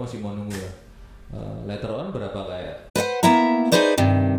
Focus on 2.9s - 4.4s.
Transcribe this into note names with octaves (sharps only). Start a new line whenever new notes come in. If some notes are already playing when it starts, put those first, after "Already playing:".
B4 C5 D#5 F#5
A#3 B3 E4 E5 A#5
D#4 E4 G#4 B4 C5 D5
G2 C3 D#3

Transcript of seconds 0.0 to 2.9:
masih mau nunggu lah. Eh, later on berapa? Kayak